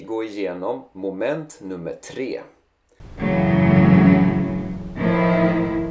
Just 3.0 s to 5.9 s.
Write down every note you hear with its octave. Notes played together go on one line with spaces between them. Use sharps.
F#2 A2 C#3 E3 F#3
A2 D#3 F3 E4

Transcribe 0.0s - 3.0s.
gå igenom moment nummer tre.